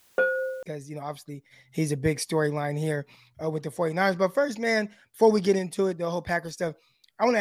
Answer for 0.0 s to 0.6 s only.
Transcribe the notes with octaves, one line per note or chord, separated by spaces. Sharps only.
C5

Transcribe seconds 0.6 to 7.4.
because you know obviously he's a big storyline here uh, with the 49ers. But first, man, before we get into it, the whole Packers stuff, I want to